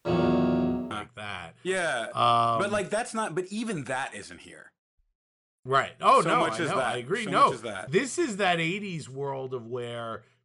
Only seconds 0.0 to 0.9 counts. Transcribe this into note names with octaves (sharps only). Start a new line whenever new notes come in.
E2 A#2 D#3 F#3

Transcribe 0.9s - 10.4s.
like that. Yeah. Um, but like that's not but even that isn't here. Right. Oh So no, much I is know. that. I agree. So no, much is that. this is that '80s world of where